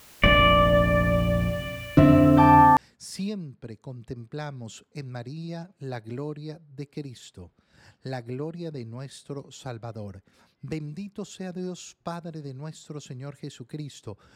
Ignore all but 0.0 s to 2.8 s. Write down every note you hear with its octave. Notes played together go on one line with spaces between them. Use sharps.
F1 A#1 D5
F2 D3 C4 D4 E5
G5 A5 D6